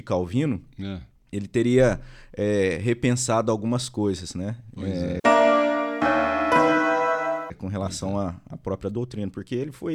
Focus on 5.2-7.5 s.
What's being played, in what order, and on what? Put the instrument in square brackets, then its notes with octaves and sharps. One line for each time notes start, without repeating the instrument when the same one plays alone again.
[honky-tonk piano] A#3 [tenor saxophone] D4 [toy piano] E5 A#5
[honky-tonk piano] D#2 [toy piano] D4 C#5 [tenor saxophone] E5
[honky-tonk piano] D#3 B4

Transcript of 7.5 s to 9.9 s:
é, com relação à, à própria doutrina, porque ele foi